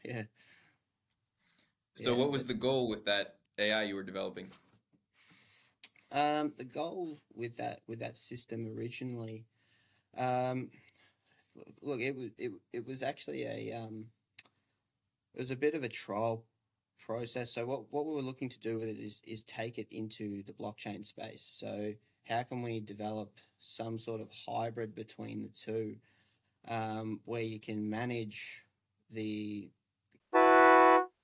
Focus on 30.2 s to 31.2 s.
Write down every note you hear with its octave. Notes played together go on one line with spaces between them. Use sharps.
E4 F#4 B4 A5